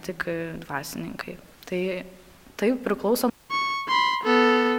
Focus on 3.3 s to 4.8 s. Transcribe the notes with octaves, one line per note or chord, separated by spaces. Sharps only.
C#6
B5 C6
B3 A4